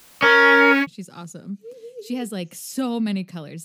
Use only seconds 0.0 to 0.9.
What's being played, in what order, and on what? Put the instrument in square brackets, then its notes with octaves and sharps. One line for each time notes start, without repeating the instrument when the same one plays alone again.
[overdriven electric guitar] C#4 [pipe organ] A#4